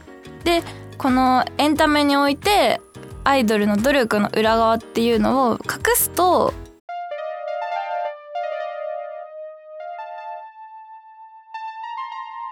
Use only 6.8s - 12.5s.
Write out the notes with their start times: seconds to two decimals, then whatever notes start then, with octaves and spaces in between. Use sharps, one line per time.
6.89 F5
7.11 D5
7.18 D#5
7.48 F5
7.61 A5
7.71 F5
7.76 G5
7.91 F5
8.05 D5
8.35 F5
8.43 D#5
8.52 D5
8.60 D#5
9.80 F5
9.98 A5
10.18 A5
11.54 A5
11.68 A5
11.83 A#5
11.97 C6
12.12 A#5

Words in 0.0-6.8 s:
でこのエンタメにおいてアイドルの努力の裏側っていうのを隠すと